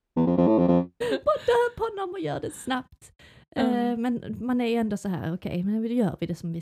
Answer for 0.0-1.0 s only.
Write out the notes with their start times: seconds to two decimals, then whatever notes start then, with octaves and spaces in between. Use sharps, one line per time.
0.16 E2
0.27 F2
0.37 F2
0.47 A2
0.58 F2
0.68 F2